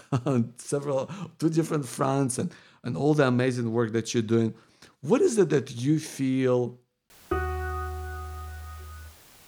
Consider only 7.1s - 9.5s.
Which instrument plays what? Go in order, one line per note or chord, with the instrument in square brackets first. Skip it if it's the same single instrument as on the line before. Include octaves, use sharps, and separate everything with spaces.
[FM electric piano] D#2 D#6 F#6 [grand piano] F#4